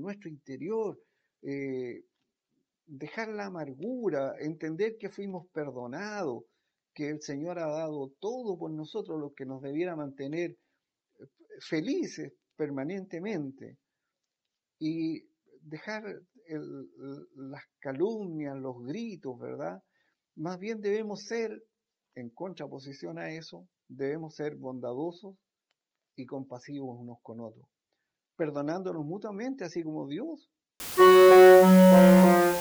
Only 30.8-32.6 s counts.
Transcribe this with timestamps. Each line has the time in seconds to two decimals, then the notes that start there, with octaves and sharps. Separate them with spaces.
30.99 F#3 F#4
31.30 F#3
31.61 F#3
31.92 F3
32.22 F3